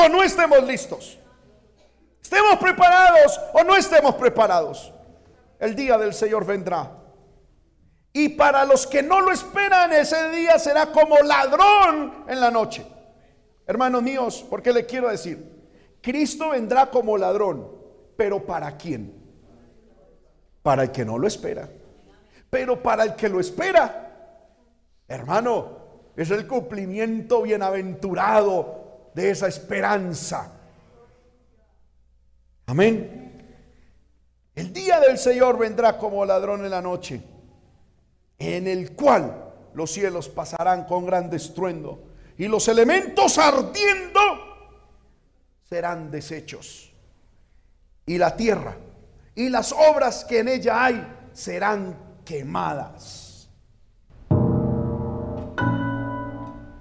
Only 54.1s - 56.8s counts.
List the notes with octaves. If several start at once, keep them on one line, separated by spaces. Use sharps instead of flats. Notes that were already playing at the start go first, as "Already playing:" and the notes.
C2 F2 A#2 E3 G#3
A#1 C#4 B5 F#6